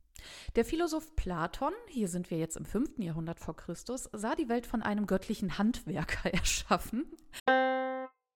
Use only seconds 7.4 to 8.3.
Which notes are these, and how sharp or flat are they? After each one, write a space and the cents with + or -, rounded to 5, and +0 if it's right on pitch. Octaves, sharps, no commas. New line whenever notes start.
C4 -5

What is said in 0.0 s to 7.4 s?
Der Philosoph Platon, hier sind wir jetzt im 5. Jahrhundert vor Christus, sah die Welt von einem göttlichen Handwerker erschaffen.